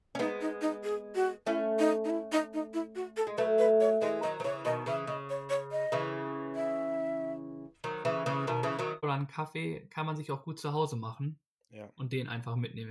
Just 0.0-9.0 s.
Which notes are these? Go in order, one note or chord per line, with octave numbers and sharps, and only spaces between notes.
C#4
G#3 B3 D#4
D#4
D#4
G#4
F#4
A3 C#4 E4
D#4
D#4
E4
D#4
D#4
E4
F#4
A4
G#3
F#3 A3 B4
B4
C#5
E3 G#3 D#5
D#3 F#3 D#5
F#3 B4
C#3 E3 C#5
B2 D#3 D#5
C#3 E3 E5
C#3 D#5
C#5
C#5
D#5
C#3 E3
E5
D#3 F#3
C#3 E3
C#3 E3
B2 D#3
C#3 E3
D#3 F#3